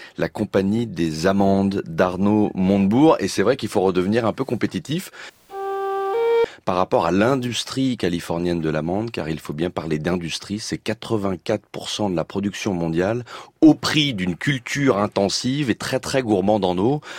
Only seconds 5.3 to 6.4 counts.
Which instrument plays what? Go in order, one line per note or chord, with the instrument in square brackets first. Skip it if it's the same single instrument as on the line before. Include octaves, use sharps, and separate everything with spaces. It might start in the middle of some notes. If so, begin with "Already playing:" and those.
[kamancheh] G4
A#4